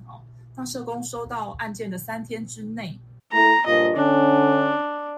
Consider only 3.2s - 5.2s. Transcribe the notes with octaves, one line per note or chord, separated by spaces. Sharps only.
A3 E4 A#5
G2 A#2 F3 D#5
D3 C#4 D4